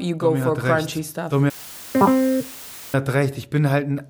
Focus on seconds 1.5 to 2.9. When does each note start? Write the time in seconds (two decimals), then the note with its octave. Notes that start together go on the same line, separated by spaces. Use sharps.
1.95 C4
2.01 G3
2.07 C4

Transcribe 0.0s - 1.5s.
you go Domi for crunchy recht. stuff. Domi